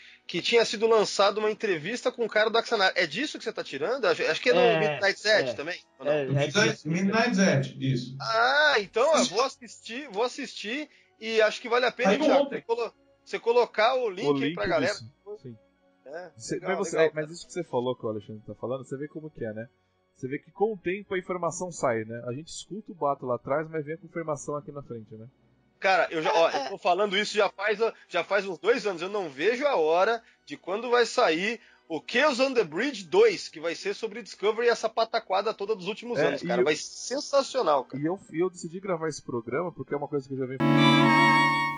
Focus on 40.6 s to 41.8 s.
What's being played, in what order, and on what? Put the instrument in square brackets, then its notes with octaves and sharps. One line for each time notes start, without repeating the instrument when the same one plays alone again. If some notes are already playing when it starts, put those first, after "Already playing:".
Already playing: [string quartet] D3 A#3 C#4 E4
B5 D6
A#5 C#6